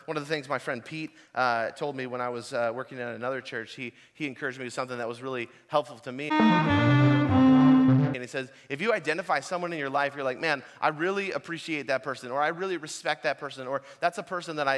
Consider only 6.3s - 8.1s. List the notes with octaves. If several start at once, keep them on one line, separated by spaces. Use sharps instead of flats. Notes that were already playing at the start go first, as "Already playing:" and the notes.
Already playing: D#4
A3
F3
D#3
G2 D4
A#2
C3
G2 C4
C3
D3
C3
D3